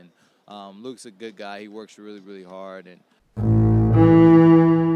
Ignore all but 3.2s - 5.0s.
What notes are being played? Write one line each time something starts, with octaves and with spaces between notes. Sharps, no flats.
A1
E3